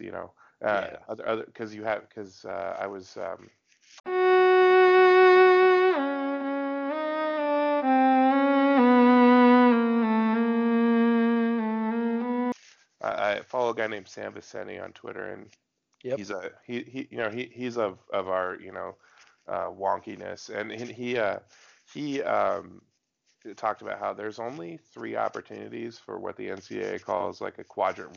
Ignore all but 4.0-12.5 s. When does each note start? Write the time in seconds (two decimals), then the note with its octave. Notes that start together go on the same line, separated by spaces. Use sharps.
4.10 F#4
5.98 C#4
6.44 C#4
6.91 D#4
7.38 D4
7.85 C4
8.31 C#4
8.78 B3
9.71 A#3
10.02 A3
10.34 A#3
11.59 A3
11.90 A#3
12.21 B3